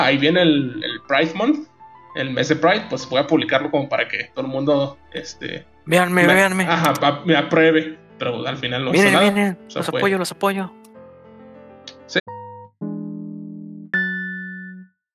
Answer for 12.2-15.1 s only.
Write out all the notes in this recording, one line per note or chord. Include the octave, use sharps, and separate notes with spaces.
G#2 B4 A#5
E3 G#3 D4
F#3 F#6 A6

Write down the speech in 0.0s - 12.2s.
ahí viene el, el Pride Month, el mes de Pride, pues voy a publicarlo como para que todo el mundo, este... Véanme, véanme. Ajá, me apruebe pero al final no vienen, Vienen, los apoyo, los apoyo. Sí.